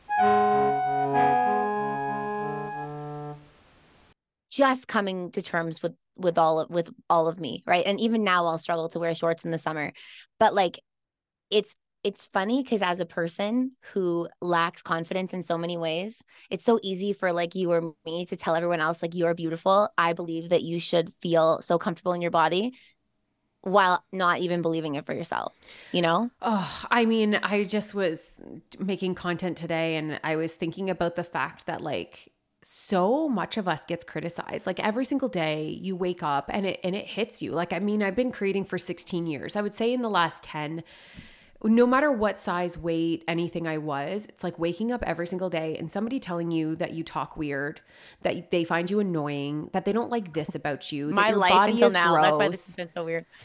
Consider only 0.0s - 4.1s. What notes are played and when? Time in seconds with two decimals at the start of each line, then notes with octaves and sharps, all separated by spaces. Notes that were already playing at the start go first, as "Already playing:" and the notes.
0.10 G#5
0.19 G#3 F#5
0.50 C#3
0.82 C#3
1.13 B3 G#5
1.45 G#3
1.76 C#3
2.07 G#3
2.38 D3
2.70 D3